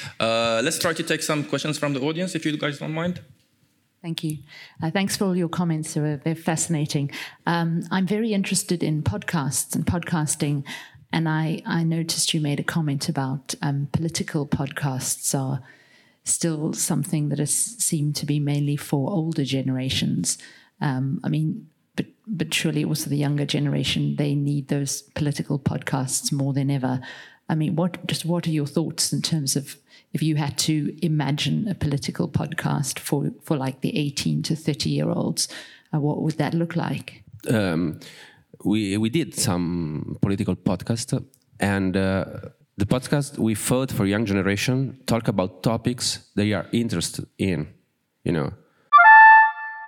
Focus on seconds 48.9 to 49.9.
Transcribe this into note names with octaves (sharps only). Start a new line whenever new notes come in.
D6
F5
A5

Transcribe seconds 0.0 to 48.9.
Uh, let's try to take some questions from the audience, if you guys don't mind. Thank you. Uh, thanks for all your comments. They're, they're fascinating. Um, I'm very interested in podcasts and podcasting. And I, I noticed you made a comment about um, political podcasts are still something that seemed to be mainly for older generations. Um, I mean, but but surely also the younger generation they need those political podcasts more than ever. I mean, what just what are your thoughts in terms of if you had to imagine a political podcast for for like the eighteen to thirty year olds, uh, what would that look like? Um, we we did some political podcast, and uh, the podcast we thought for young generation talk about topics they are interested in, you know,